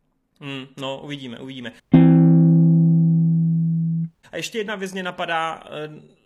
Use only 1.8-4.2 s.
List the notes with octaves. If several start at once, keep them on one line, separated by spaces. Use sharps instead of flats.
E3 C4